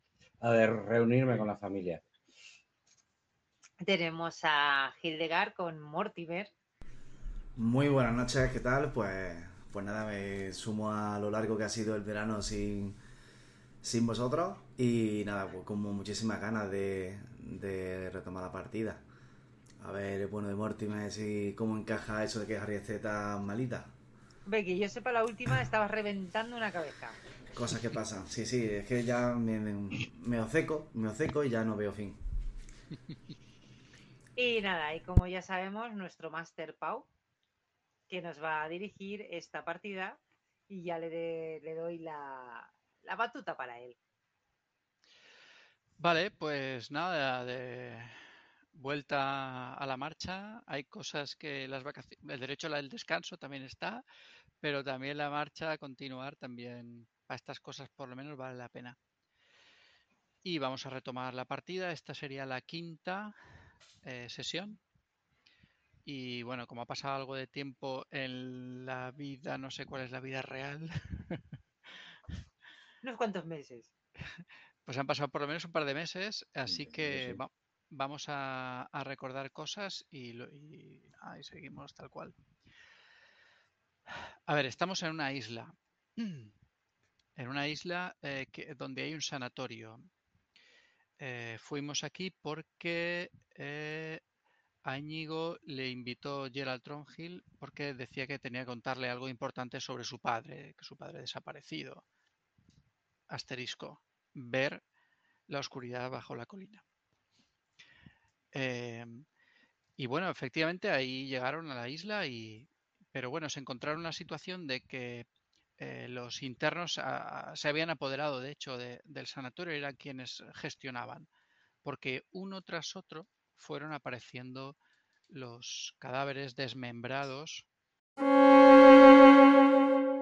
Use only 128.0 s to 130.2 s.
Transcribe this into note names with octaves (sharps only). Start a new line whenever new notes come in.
C#4 C5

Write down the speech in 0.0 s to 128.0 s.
A, reunirme con la familia. Tenemos a Hildegard con Mortimer. Muy buenas noches, ¿qué tal? Pues, pues nada, me sumo a lo largo que ha sido el verano sin, sin vosotros y nada, pues como muchísimas ganas de, retomar la partida. A ver, bueno, de Mortimer, y cómo encaja eso de que Harry esté tan malita. Que yo sepa, la última estaba reventando una cabeza. Cosas que pasan, sí, sí, es que ya me, me, me oceco, me oceco y ya no veo fin. Y nada, y como ya sabemos, nuestro Master Pau, que nos va a dirigir esta partida, y ya le, le doy la, la batuta para él. Vale, pues nada, de vuelta a la marcha. Hay cosas que las vacaciones, el derecho al descanso también está, pero también la marcha continuar también para estas cosas por lo menos vale la pena. Y vamos a retomar la partida. Esta sería la quinta eh, sesión. Y bueno, como ha pasado algo de tiempo en la vida, no sé cuál es la vida real. unos cuantos meses. Pues han pasado por lo menos un par de meses, así que vamos a, recordar cosas y, seguimos tal cual. A ver, estamos en una isla. En una isla eh, donde hay un sanatorio. Eh, fuimos aquí porque eh, a Íñigo le invitó Gerald Tronhill porque decía que tenía que contarle algo importante sobre su padre, que su padre desaparecido asterisco, ver la oscuridad bajo la colina. Em, y bueno, efectivamente ahí llegaron a la isla y, pero bueno, se encontraron la situación de que eh, los internos se habían apoderado, de hecho, del sanatorio, eran quienes gestionaban, porque uno tras otro fueron apareciendo los cadáveres desmembrados